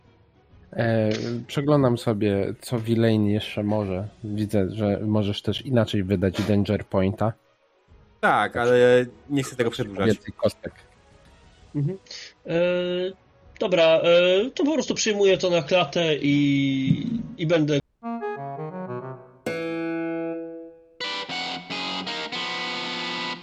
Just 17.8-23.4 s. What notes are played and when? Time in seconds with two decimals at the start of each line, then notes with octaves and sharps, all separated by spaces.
18.04 A#3
18.22 G#4
18.37 C#3
18.58 D#3
18.71 F#3
18.88 B2
19.01 C3
19.46 E3
21.01 B4 D5
21.29 F2 F#5
21.70 F#2 G#4
22.07 A#3 D#4
22.33 F3 B3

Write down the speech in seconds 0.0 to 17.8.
E, przeglądam sobie, co Villain jeszcze może. Widzę, że możesz też inaczej wydać Danger Pointa. Tak, ale nie chcę tego przedłużać. Więcej kostek. Mhm. E, dobra, e, to po prostu przyjmuję to na klatę i, i będę